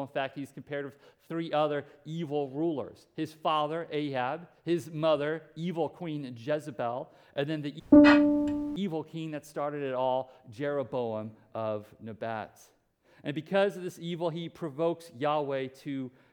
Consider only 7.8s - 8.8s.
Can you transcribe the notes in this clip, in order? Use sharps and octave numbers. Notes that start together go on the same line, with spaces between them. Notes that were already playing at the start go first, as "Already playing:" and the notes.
D4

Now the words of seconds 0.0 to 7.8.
In fact, he's compared with three other evil rulers his father, Ahab, his mother, evil queen Jezebel, and then the